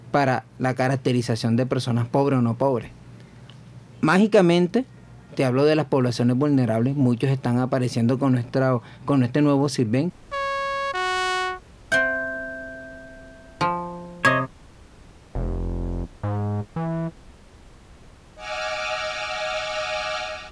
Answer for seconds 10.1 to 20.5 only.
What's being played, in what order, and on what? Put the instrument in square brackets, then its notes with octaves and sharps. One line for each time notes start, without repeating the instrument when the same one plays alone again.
[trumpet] C#5
F#4
[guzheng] C4 F#5 [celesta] E5 G6
[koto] F3
[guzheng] C3 [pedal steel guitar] C#5 D#5
[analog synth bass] F1
G#2
E3
[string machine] D#5 F#5 G#5 D6 E6 F6